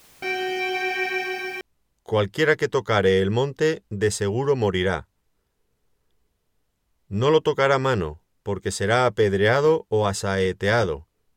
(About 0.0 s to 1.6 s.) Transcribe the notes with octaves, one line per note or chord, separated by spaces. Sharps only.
F#4 G5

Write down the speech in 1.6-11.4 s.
Cualquiera que tocare el monte, de seguro morirá. No lo tocará mano, porque será apedreado o asaeteado,